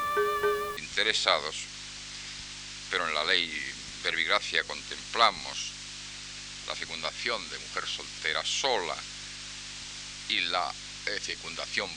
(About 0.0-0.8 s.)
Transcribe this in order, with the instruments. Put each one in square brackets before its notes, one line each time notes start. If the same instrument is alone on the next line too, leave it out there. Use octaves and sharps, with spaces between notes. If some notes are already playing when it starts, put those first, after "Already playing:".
Already playing: [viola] D5
[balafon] G#4
G#4